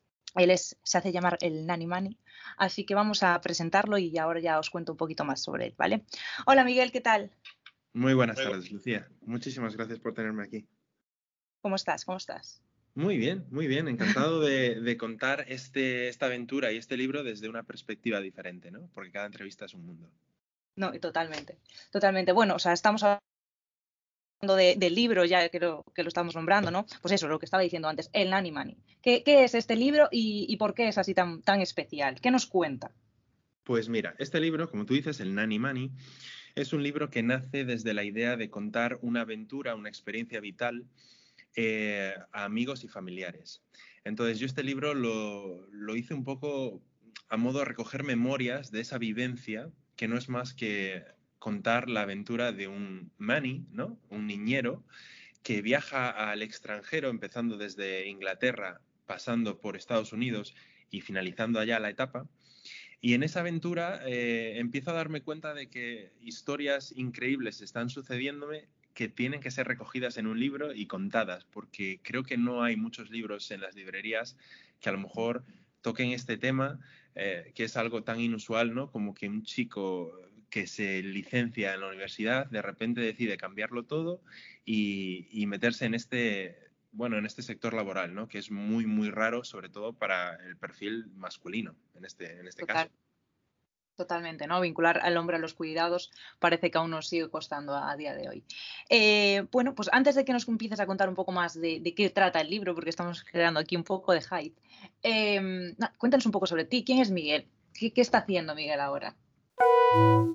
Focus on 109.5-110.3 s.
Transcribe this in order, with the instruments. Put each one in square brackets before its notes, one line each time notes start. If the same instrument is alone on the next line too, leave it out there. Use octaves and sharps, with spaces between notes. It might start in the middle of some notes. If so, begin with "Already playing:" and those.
[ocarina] A#4 [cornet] B4 [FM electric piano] F#5
[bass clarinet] A2 [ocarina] E4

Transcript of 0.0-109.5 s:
Él es, se hace llamar el Nani Mani, así que vamos a presentarlo y ahora ya os cuento un poquito más sobre él, ¿vale? Hola Miguel, ¿qué tal? Muy buenas tardes, Lucía. Muchísimas gracias por tenerme aquí. ¿Cómo estás? ¿Cómo estás? Muy bien, muy bien. Encantado de, de, contar este, esta aventura y este libro desde una perspectiva diferente, ¿no? Porque cada entrevista es un mundo. No, totalmente, totalmente. Bueno, o sea, estamos de, del libro, ya que lo, que lo estamos nombrando, ¿no? Pues eso, lo que estaba diciendo antes, el Nani Mani. ¿Qué, ¿Qué, es este libro y, y, por qué es así tan, tan especial? ¿Qué nos cuenta? Pues mira, este libro, como tú dices, el Nani Mani, es un libro que nace desde la idea de contar una aventura, una experiencia vital eh, a amigos y familiares. Entonces yo este libro lo, lo hice un poco a modo de recoger memorias de esa vivencia, que no es más que contar la aventura de un mani, ¿no? Un niñero que viaja al extranjero, empezando desde Inglaterra, pasando por Estados Unidos y finalizando allá la etapa. Y en esa aventura eh, empiezo a darme cuenta de que historias increíbles están sucediéndome que tienen que ser recogidas en un libro y contadas, porque creo que no hay muchos libros en las librerías que a lo mejor toquen este tema, eh, que es algo tan inusual, ¿no? Como que un chico que se licencia en la universidad, de repente decide cambiarlo todo y, y, meterse en este, bueno, en este sector laboral, ¿no? Que es muy, muy raro, sobre todo para el perfil masculino, en este, en este Total. caso. Totalmente, ¿no? Vincular al hombre a los cuidados parece que aún nos sigue costando a, a día de hoy. Eh, bueno, pues antes de que nos empieces a contar un poco más de, de, qué trata el libro, porque estamos creando aquí un poco de hype, eh, no, cuéntanos un poco sobre ti. ¿Quién es Miguel? ¿Qué, qué está haciendo Miguel ahora?